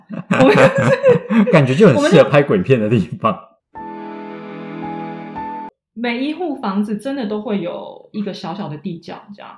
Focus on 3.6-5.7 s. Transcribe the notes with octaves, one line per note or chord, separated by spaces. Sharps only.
E3 G#3 B3 D4 A5
G#5
A5